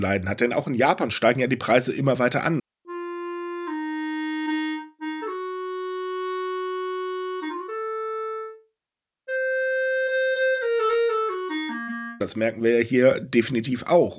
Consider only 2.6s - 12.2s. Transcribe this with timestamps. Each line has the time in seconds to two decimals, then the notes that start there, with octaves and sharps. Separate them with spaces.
2.87 F4
3.68 D#4
4.47 D#4
5.01 D#4
5.22 A4
5.27 F#4
7.42 D#4
7.50 F4
7.59 F#4
7.69 A4
9.28 C5
10.08 C5
10.36 C5
10.56 C5
10.62 A#4
10.79 A4
10.90 A#4
11.09 A4
11.30 F#4
11.50 D#4
11.69 A#3
11.89 A#3